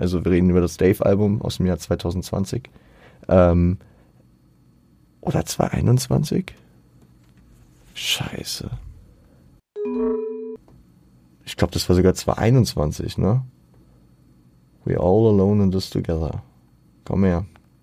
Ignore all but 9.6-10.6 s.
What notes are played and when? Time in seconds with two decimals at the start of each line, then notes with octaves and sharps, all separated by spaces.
9.76 G#4
9.85 B3
9.94 A4